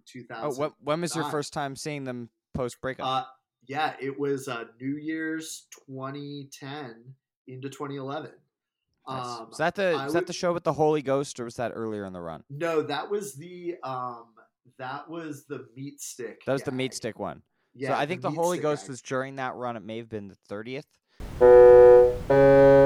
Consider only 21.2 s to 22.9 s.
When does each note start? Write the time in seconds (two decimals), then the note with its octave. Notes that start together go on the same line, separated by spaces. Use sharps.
21.41 B2
22.30 C#3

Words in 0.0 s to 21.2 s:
2000. Oh, what, when was your first time seeing them post breakup? Uh, yeah, it was uh, New Year's 2010 into 2011. Nice. Um, was that the I was that would- the show with the Holy Ghost, or was that earlier in the run? no, that was the um, that was the Meatstick. That was the Meatstick one. Yeah, so I think the, meat Holy Ghost gag. was during that run. It may have been the thirtieth.